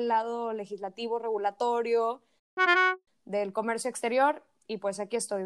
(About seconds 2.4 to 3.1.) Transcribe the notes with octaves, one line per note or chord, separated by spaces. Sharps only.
F#4
F4
F#4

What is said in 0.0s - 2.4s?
el lado legislativo, regulatorio